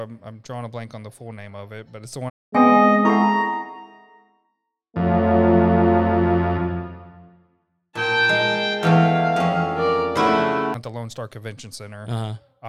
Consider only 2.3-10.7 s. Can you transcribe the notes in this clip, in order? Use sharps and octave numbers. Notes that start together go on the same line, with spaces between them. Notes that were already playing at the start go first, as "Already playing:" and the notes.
G#3 B3 C4 D#5 G5 G#5
E4 A4 F#5 A#5 C#6
F2 F3 F#3 A3
A#2 G5 A5
G#3
E2 E3 A3 F5
F2 C#4
A#4 D5
C#3 A3 E4 F#4